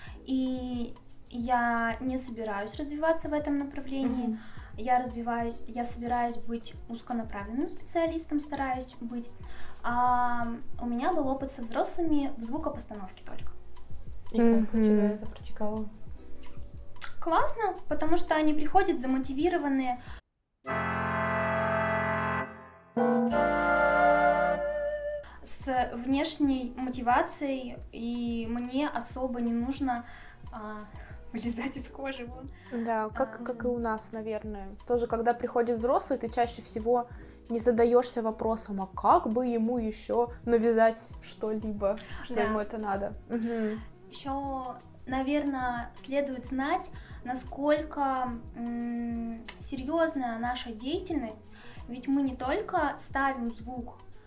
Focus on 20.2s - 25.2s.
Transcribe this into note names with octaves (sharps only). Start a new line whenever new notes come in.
F2 C3 F3 A3 G#4 E5
D3 A3 A#3 B4 G5
G#1 F3 G#3 D4 D5 F5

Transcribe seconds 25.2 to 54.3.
с внешней мотивацией, и мне особо не нужно а, вылезать из кожи вон. Да, как, а, как и у нас, наверное. Тоже, когда приходит взрослый, ты чаще всего не задаешься вопросом, а как бы ему еще навязать что-либо, что да. ему это надо. Угу. Еще, наверное, следует знать, насколько серьезная наша деятельность, ведь мы не только ставим звук